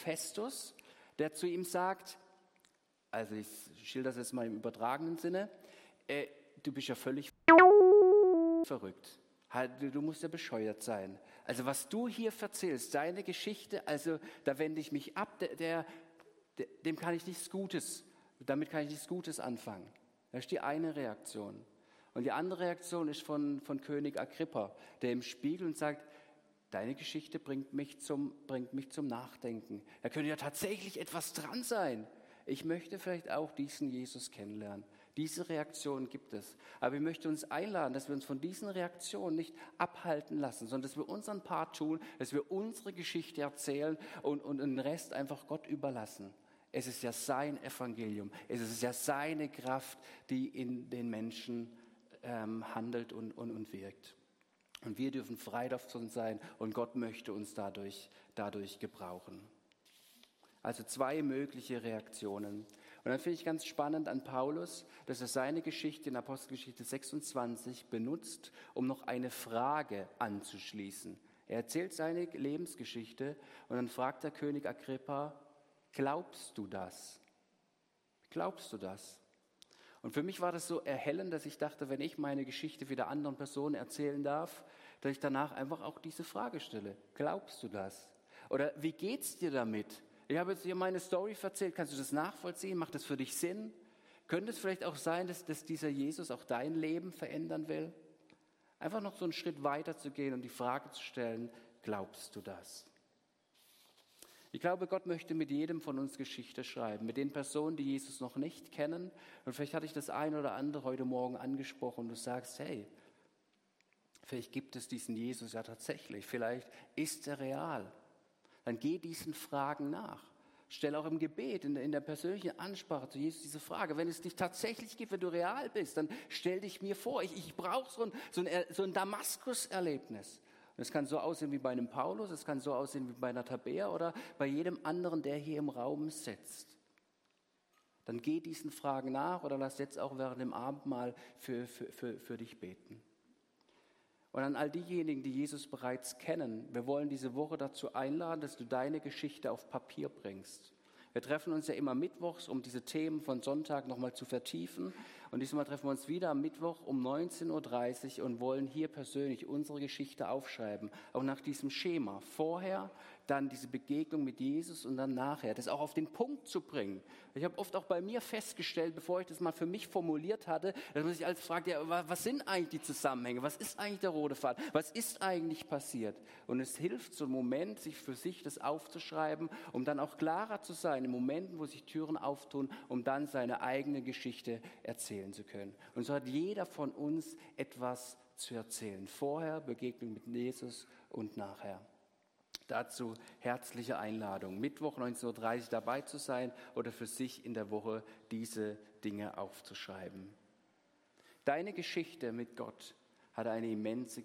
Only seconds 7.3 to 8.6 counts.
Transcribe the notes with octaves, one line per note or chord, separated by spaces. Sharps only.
E4
F#4
G#4
F#4
G#4
F#4
G#4
F#4
E4